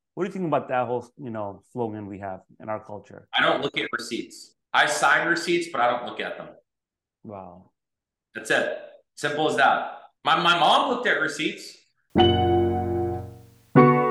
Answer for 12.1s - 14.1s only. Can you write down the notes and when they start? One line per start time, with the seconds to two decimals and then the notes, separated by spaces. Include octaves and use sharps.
12.15 F#1 A#2 F#5 F#7
13.75 D3 B3 F#4 C#6 C#7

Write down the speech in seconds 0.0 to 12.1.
What do you think about that whole you know slogan we have in our culture? I don't look at receipts. I sign receipts, but I don't look at them. Wow, that's it. Simple as that. My my mom looked at receipts.